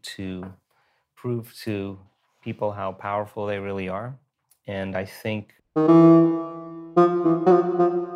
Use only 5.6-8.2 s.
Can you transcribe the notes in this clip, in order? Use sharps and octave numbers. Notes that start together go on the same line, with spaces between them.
D#3
E3
F3
E3
F#3
F3
F3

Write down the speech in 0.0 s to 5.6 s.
to prove to people how powerful they really are. And I think